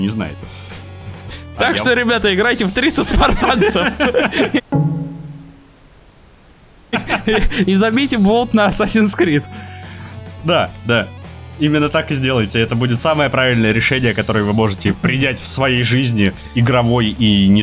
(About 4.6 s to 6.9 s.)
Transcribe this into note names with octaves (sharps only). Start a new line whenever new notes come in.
D3 E3 C#4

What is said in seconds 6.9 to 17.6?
и забейте болт на Assassin's Creed. Да, да. Именно так и сделайте. Это будет самое правильное решение, которое вы можете принять в своей жизни, игровой и не